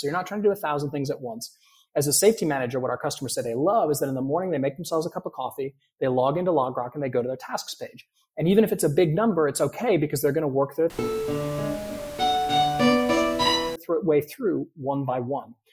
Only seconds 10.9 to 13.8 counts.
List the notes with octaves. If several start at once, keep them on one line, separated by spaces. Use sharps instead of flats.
A4
D3
G#3
D4
A4 F#5
D3 F#5
B3 D5
E4 D5
E3 B5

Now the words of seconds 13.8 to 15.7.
th- way through one by one,